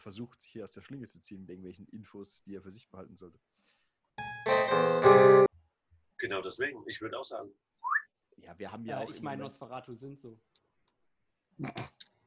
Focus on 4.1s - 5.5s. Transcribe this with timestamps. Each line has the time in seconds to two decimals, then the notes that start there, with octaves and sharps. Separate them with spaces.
4.18 G#5
4.46 A3 C4 D#5
4.68 E2 C5
5.02 G#2 C3 G3 G#4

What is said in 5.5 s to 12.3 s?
Genau deswegen. Ich würde auch sagen, Ja, wir haben ja Ja, auch. ich meine, Nosferatu sind so.